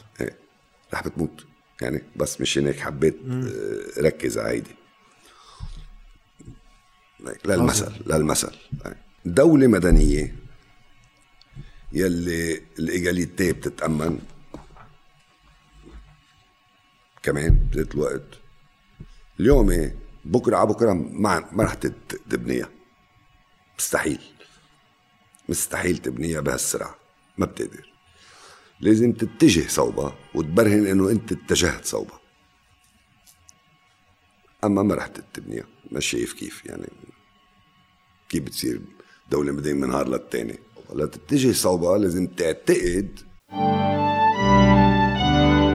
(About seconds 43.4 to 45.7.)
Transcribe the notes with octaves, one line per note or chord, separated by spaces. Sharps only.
G2 D3 A3 D4 G5
A5
B1 B2 G3 D4 B5
A5
D2 D3 G3 B3 D4 F#5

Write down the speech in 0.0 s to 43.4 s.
إيه رح بتموت. يعني بس مش هيك حبيت مم. آه، ركز على هيدي. للمثل للمثل. دولة مدنية يلي الإيجاليتي بتتأمن كمان بذات الوقت. اليوم إيه؟ بكرة على بكرة ما ما رح تبنيها. مستحيل. مستحيل تبنيها بهالسرعة. ما بتقدر. لازم تتجه صوبها وتبرهن إنه أنت اتجهت صوبها أما ما رح تبنيها. ما شايف كيف يعني. كيف بتصير دولة مدينة من نهار للتاني؟ لتتجه صوبها لازم تعتقد